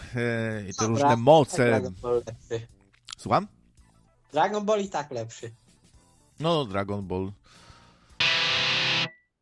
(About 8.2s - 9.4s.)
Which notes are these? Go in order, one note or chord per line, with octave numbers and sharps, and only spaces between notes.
C3 E3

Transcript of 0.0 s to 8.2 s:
E, I te Dobra, różne tak moce. Dragon Ball lepszy. Słucham? Dragon Ball i tak lepszy. No, Dragon Ball. Mm,